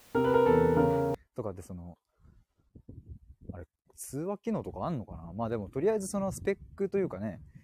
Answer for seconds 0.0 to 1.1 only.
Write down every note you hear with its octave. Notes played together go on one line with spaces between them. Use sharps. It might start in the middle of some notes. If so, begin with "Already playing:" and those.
C3 A#4
B4
A#4
E2 A4
C#3 A#4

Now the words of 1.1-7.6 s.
とかってその、あれ、通話機能とかあんのかな？まあでもとりあえずそのスペックというかね、